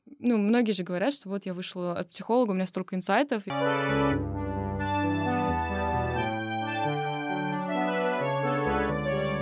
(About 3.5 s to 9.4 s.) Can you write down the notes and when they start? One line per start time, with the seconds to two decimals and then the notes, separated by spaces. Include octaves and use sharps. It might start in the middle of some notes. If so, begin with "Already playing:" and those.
Already playing: C#3 C#4 D5
3.60 B4
3.65 C#3 A4
3.88 C#2 B4
4.11 G2
4.33 D4
4.56 G2
4.79 D4 A5
5.02 E3
5.25 B3
5.48 E2
5.69 G3
5.93 B2
6.15 A2 G5
6.32 G5
6.38 A2
6.50 G5
6.61 D4
6.66 A5
6.83 D3 G5
7.06 D3 G5
7.29 F#3 G5
7.52 D4
7.68 E5
7.74 B3
7.86 B4
7.97 D4
8.03 B4
8.20 C#3 C#5
8.42 B3 A4
8.65 C#2 B4
8.88 D3 D5
9.05 C#5
9.11 G3
9.22 D5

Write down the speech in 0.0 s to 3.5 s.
ну, многие же говорят, что вот я вышла от психолога, у меня столько инсайтов, и